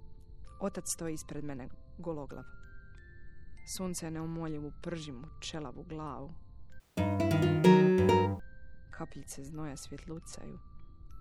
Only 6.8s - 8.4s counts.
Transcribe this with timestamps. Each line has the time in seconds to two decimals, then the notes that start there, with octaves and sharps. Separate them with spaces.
6.97 G2 D#4
7.20 E4
7.31 D#3
7.42 F4
7.64 F#3 A#4
7.98 G2
8.09 A#4